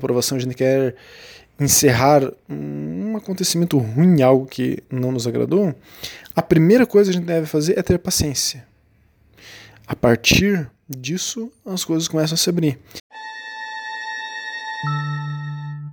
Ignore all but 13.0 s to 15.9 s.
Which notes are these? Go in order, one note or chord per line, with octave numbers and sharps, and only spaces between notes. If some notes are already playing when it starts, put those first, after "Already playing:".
A5 A#6
D3 E6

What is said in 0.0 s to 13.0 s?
aprovação, a gente quer encerrar um acontecimento ruim, algo que não nos agradou, a primeira coisa que a gente deve fazer é ter paciência. A partir disso as coisas começam a se abrir.